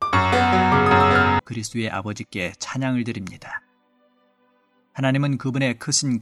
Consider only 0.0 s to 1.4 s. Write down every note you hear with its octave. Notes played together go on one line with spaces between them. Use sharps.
D6
F#2 C#6
B3
F#3
C#3 D6
D#6
F#2
E6
B3 F6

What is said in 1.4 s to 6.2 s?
그리스도의 아버지께 찬양을 드립니다. 하나님은 그분의 크신